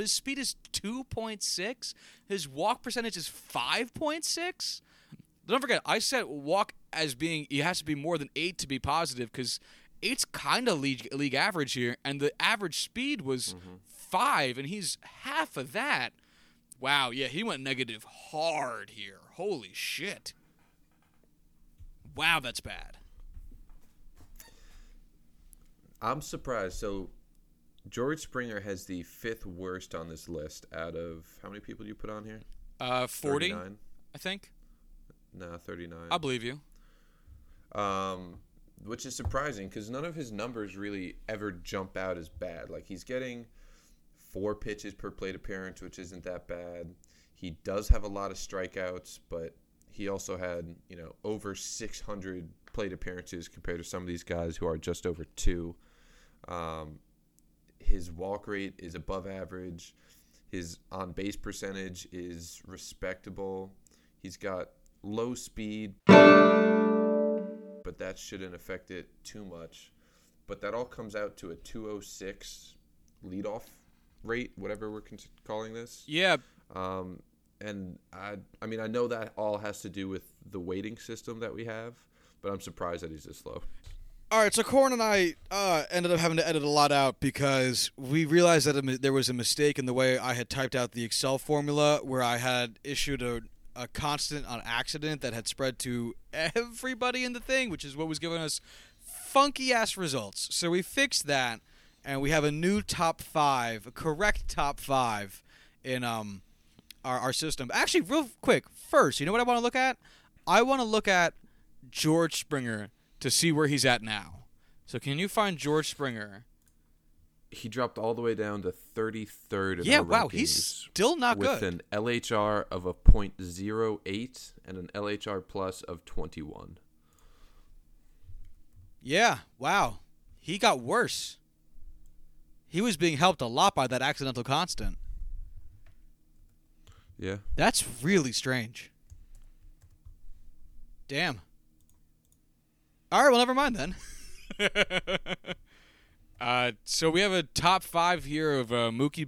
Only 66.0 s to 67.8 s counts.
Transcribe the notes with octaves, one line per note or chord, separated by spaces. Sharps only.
G3 A3 D4